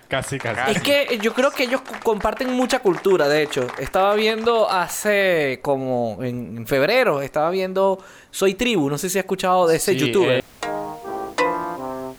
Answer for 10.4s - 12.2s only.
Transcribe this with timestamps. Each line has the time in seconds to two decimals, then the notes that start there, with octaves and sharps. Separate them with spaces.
10.63 D#3 G#3 A#3
11.04 C#2 A2 G4
11.38 E3 F3 A#3 D4 B4 C5
11.77 C3